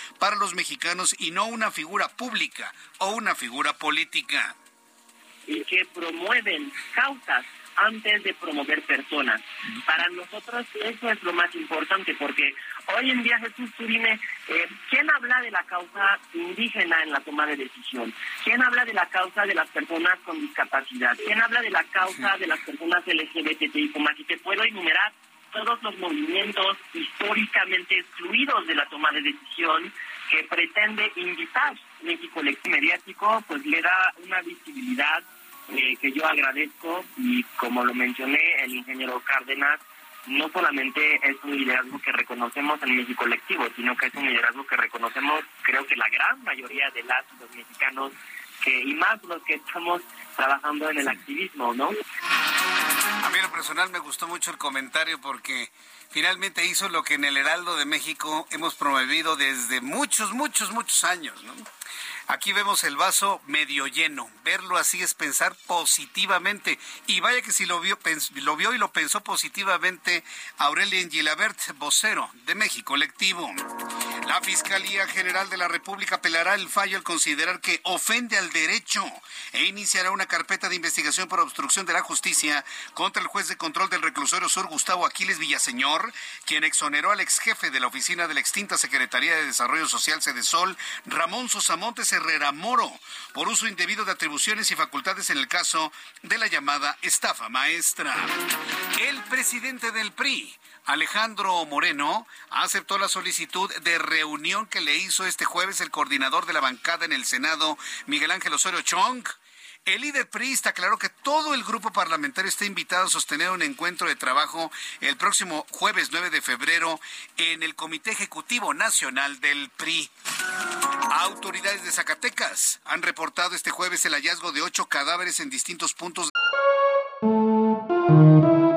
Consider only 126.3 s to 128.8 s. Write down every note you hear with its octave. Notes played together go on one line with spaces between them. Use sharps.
F6
C#5
A3
F4
D#3
E4